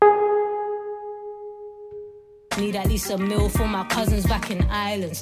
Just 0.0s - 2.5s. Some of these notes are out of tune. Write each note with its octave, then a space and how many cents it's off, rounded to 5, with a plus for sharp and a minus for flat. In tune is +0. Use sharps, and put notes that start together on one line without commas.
G#4 +0